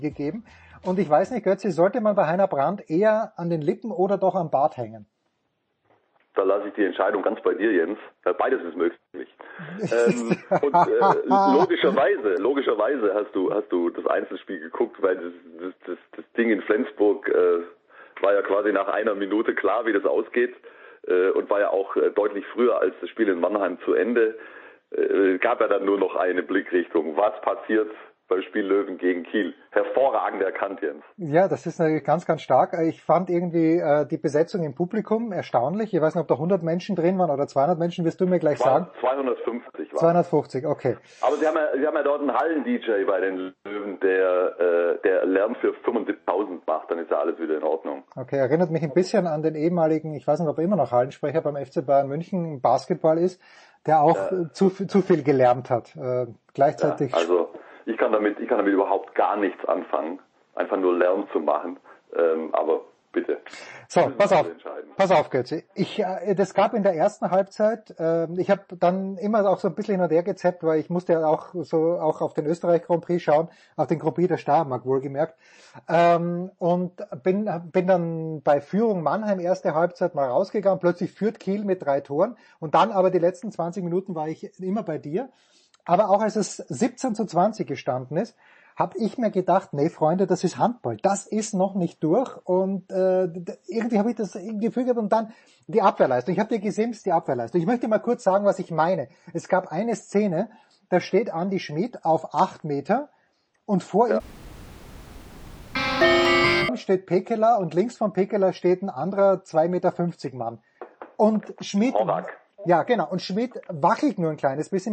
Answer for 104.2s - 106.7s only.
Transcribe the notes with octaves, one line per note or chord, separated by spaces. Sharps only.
C4 C#4
F4 E5 D#6 C#7 G7
B5 D6 B6 C#7
D3 G3 C7